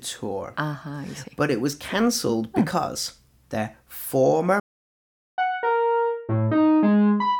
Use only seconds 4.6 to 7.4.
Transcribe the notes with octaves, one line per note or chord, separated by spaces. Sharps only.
F#5
A#4
A2
D#4
G#3
B5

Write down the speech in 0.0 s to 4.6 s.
tour, 아하, I see. but it was cancelled hmm. because their former